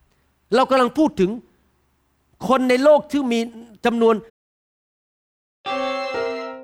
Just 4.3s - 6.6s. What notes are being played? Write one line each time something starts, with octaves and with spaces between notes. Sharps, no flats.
C4 G4 C#5 E6 C7
A#4 E5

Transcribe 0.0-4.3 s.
เรากำลังพูดถึงคนในโลกที่มีจำนวน